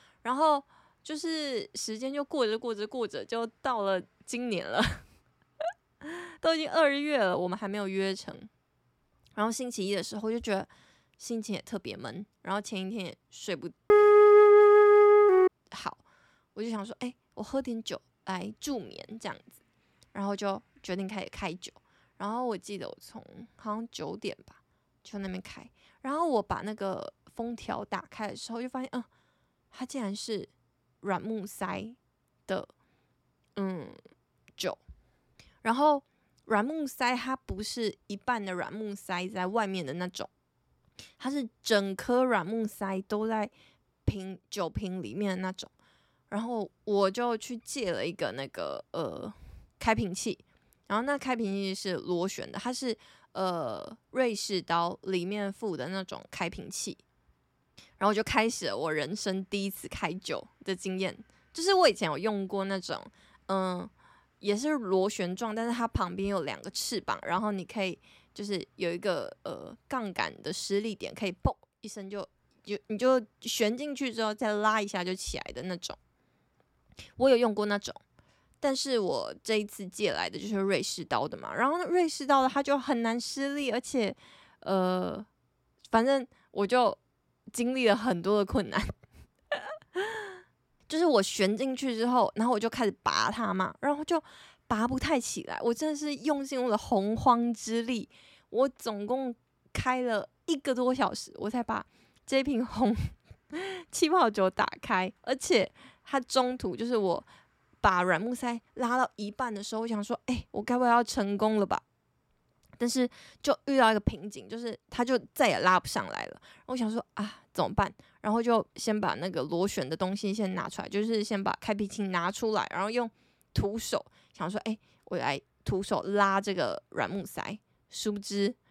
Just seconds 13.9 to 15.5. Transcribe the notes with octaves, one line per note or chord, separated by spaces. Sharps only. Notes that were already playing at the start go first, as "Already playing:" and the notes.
Already playing: G#4
F#4